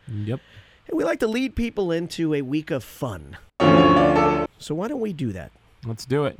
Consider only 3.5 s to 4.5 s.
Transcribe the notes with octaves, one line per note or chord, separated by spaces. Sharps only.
D2 D3 F3 C#4 C#5
C#5
D5
A4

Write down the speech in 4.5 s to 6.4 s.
So why don't we do that? Let's do it.